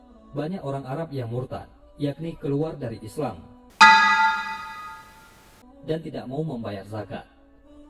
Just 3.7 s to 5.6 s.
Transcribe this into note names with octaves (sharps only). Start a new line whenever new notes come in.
A5 D#6 F6 G#6 B6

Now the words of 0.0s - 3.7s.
banyak orang Arab yang murtad, yakni keluar dari Islam